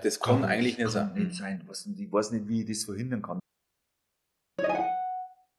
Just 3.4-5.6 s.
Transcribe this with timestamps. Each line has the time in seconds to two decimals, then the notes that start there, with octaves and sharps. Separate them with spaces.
4.58 C#5
4.64 D#5
4.69 G#5
4.75 F#5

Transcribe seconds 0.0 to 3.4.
Das kann, eigentlich nicht kann sein. nicht sein. Was, ich weiß nicht, wie ich das verhindern kann.